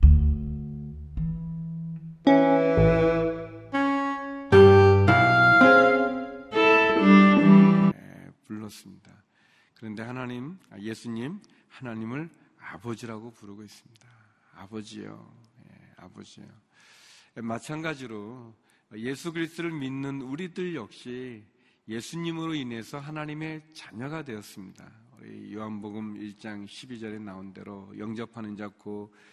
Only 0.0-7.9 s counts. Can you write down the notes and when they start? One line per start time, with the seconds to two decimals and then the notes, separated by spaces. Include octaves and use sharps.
0.03 D2
1.17 E3
2.27 E3 C#4
2.77 A1
3.74 C#4
4.52 G2 G3 G4
5.08 B1 E4 F5
5.61 C4 C#4 G#4
6.54 E4 A4
7.00 G3 D4
7.40 E3 G3